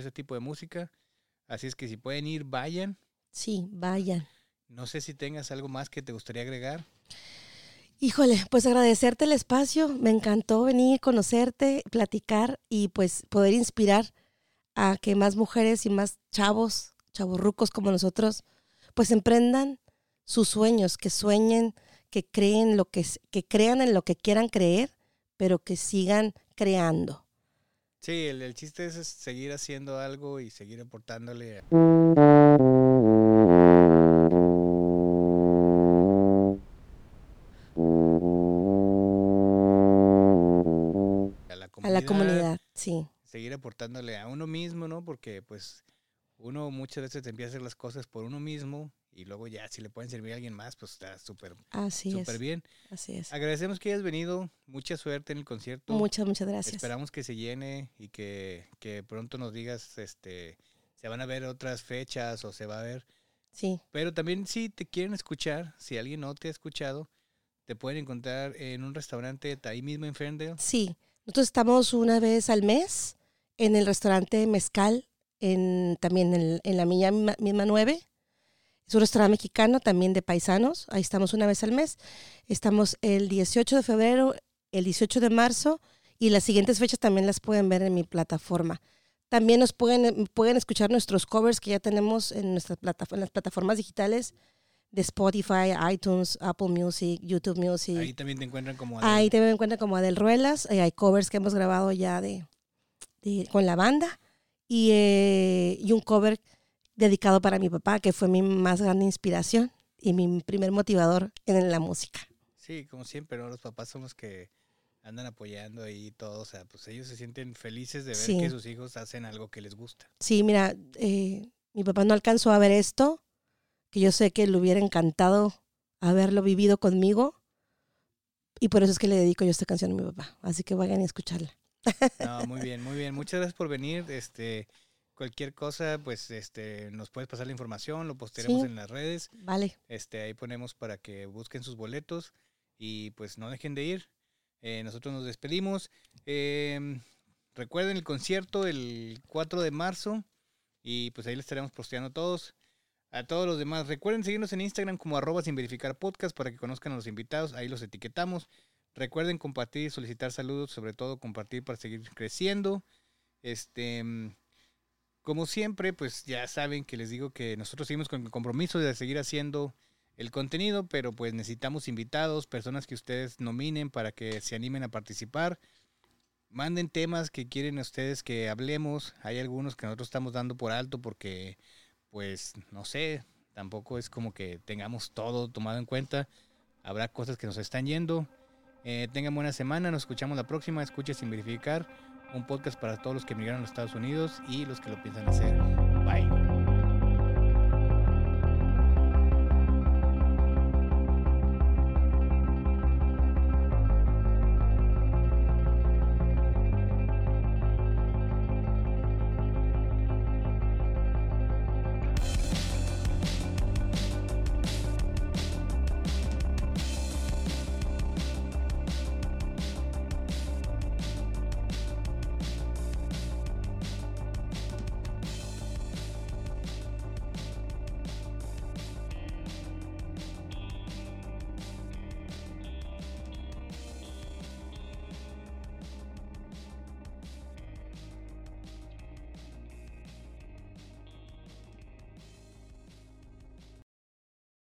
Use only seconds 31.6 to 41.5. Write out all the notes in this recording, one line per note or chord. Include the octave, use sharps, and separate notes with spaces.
E3
D3
C3
A2
F2
E2
F2
G2
E2
F2
G2
F2
E2
G2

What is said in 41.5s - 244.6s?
a la a comunidad. la comunidad. Sí, Seguir aportándole a uno mismo, ¿no? Porque pues uno muchas veces empieza a hacer las cosas por uno mismo y luego ya si le pueden servir a alguien más, pues está súper, súper bien. Así es. Agradecemos que hayas venido. Mucha suerte en el concierto. Muchas, muchas gracias. Esperamos que se llene y que, que pronto nos digas, este, se van a ver otras fechas o se va a ver. Sí, Pero también si te quieren escuchar, si alguien no te ha escuchado, te pueden encontrar en un restaurante ahí mismo en Ferndale. Sí, nosotros estamos una vez al mes en el restaurante Mezcal, en, también en, en la milla misma, misma 9. Es un restaurante mexicano también de paisanos. Ahí estamos una vez al mes. Estamos el 18 de febrero, el 18 de marzo y las siguientes fechas también las pueden ver en mi plataforma. También nos pueden, pueden escuchar nuestros covers que ya tenemos en, nuestras plata- en las plataformas digitales de Spotify, iTunes, Apple Music, YouTube Music. Ahí también te encuentran como... Ahí te me encuentran como Adel Ruelas. eh, hay covers que hemos grabado ya de, de- con la banda. Y, eh, y un cover dedicado para mi papá, que fue mi más grande inspiración. y mi primer motivador en la música. Sí, como siempre, ¿no? los papás son los que andan apoyando ahí todo, o sea, pues ellos se sienten felices de ver Sí. que sus hijos hacen algo que les gusta. Sí, mira, eh, mi papá no alcanzó a ver esto, que yo sé que le hubiera encantado haberlo vivido conmigo, y por eso es que le dedico yo esta canción a mi papá. Así que vayan a escucharla. No, muy bien, muy bien. Muchas gracias por venir. Este, cualquier cosa, pues, este, nos puedes pasar la información, lo postearemos Sí. en las redes. Vale, Este, ahí ponemos para que busquen sus boletos y pues no dejen de ir. Eh, nosotros nos despedimos. Eh, recuerden el concierto el 4 de marzo y pues ahí les estaremos posteando todos. A todos los demás, recuerden seguirnos en Instagram como arroba sin verificar podcast para que conozcan a los invitados, ahí los etiquetamos. Recuerden compartir, solicitar saludos, sobre todo compartir para seguir creciendo. Este, mm, como siempre, pues ya saben que les digo que nosotros seguimos con el compromiso de seguir haciendo el contenido, pero pues necesitamos invitados, personas que ustedes nominen para que se animen a participar. Manden temas que quieren ustedes que hablemos. Hay algunos que nosotros estamos dando por alto porque, pues, no sé, tampoco es como que tengamos todo tomado en cuenta. Habrá cosas que nos están yendo. Eh, tengan buena semana, nos escuchamos la próxima. Escuche sin verificar. Un podcast para todos los que emigraron a los Estados Unidos y los que lo piensan hacer. Bye.